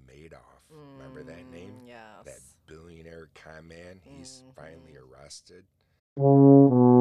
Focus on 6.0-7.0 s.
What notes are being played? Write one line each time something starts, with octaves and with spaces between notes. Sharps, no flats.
C#3
B2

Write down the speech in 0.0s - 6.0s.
Madoff. Remember that name? Mm, Yes. That billionaire con man. He's finally arrested.